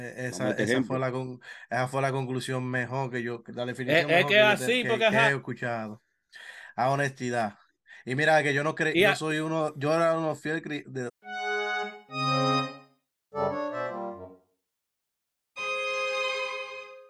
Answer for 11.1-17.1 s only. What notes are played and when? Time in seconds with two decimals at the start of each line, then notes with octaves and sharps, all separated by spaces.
11.24 G#3 F#5
12.11 C#3 C4 D#5 D#6
13.34 F#2 C#3 G3 A4 D5
13.51 D4 C#5
13.72 B2 C5 D5 E5
13.89 G3 A#3 F4
14.10 F#2
15.57 G#4 C5 C6 D#6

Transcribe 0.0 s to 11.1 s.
eh, vamos esa, a este esa fue la, con- esa fue la conclusión mejor que yo, la definición es mejor que yo te- así, porque, que ajá. he escuchado. A honestidad. Y mira que yo no creo, Y yo soy uno, yo era uno fiel de,